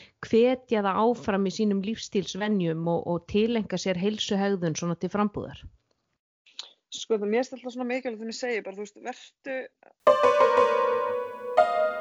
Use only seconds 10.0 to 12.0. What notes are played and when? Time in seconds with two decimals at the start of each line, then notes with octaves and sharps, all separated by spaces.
10.07 C5 D5
10.23 B4 C#5
10.40 A#4 C5
10.57 B4 C#5
11.57 D#5 F5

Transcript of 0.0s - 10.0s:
hvetja það áfram í sínum lífstílsvenjum og, og tilenga sér heilsuhegðun svona til frambúðar? Sko það mér er alltaf svona mikilvægt þegar ég segi bara þú veist verðu